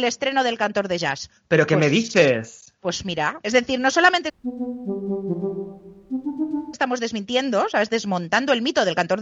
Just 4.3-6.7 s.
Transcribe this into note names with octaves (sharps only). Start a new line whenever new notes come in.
B3
B3
G3
G3
F3
G3
C4
D4
D#4
D4